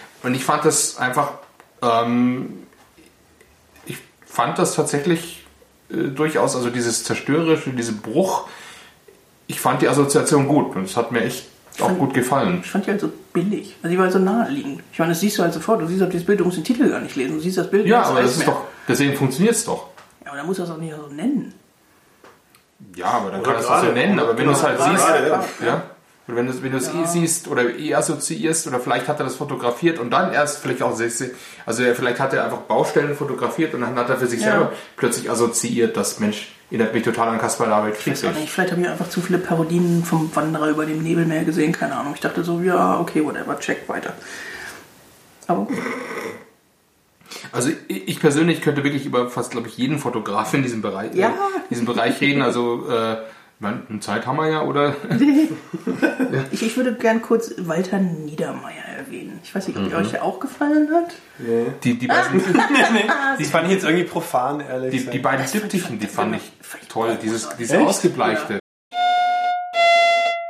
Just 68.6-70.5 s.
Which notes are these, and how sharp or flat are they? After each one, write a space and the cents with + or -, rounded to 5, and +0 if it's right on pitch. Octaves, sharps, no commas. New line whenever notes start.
F5 +45
F5 -40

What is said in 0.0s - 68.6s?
Und ich fand das einfach, ähm, ich fand das tatsächlich äh, durchaus, also dieses Zerstörerische, diese Bruch, ich fand die Assoziation gut und es hat mir echt auch fand, gut gefallen. Ich fand die halt so billig. Also die war halt so naheliegend. Ich meine, das siehst du halt sofort. Du siehst halt dieses Bild, du musst den Titel gar nicht lesen. Du siehst das Bild. Ja, aber das ist doch, deswegen funktioniert es doch. Ja, aber dann muss du das auch nicht so nennen. Ja, aber dann Oder kann das so nennen. Aber wenn du es halt siehst, ja. ja. Und wenn du, wenn du es ja. eh siehst oder eh assoziierst oder vielleicht hat er das fotografiert und dann erst vielleicht auch, also vielleicht hat er einfach Baustellen fotografiert und dann hat er für sich ja. selber plötzlich assoziiert, dass Mensch, erinnert mich total an Kaspar David Friedrich. Nicht, vielleicht habe ich einfach zu viele Parodien vom Wanderer über dem Nebelmeer gesehen, keine Ahnung. Ich dachte so, ja, okay, whatever, check weiter. Aber gut. Also ich persönlich könnte wirklich über fast, glaube ich, jeden Fotograf in diesem Bereich, ja. äh, diesem Bereich reden. Also äh, Zeit haben wir ja, oder? ja. Ich, ich, würde gern kurz Walter Niedermeyer erwähnen. Ich weiß nicht, ob mhm. euch der auch gefallen hat. Nee. Die, die, beiden, ah. die fand ich jetzt irgendwie profan, ehrlich Die, die beiden Diptychen, die fand ich toll. Dieses, dieses Ausgebleichte.